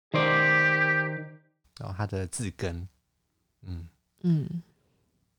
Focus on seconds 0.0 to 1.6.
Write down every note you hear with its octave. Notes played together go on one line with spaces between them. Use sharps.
D#3 G4 C5 D5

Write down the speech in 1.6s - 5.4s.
然后它的字根，嗯嗯，